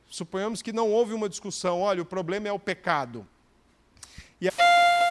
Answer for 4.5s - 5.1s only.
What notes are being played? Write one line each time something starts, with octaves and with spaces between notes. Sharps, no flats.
F5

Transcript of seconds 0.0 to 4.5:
suponhamos que não houve uma discussão, olha, o problema é o pecado. E